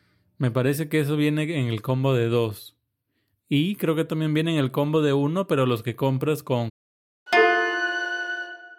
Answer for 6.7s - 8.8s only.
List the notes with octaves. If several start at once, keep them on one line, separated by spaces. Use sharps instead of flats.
E4 F4 A4 F#6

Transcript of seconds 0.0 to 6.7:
Me parece que eso viene en el combo de dos. Y creo que también viene en el combo de uno, pero los que compras con